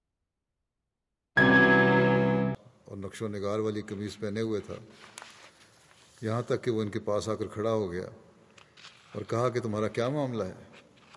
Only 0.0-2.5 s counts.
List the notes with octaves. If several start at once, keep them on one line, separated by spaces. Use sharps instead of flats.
C2 C3 E3 F#3 C#4 G#6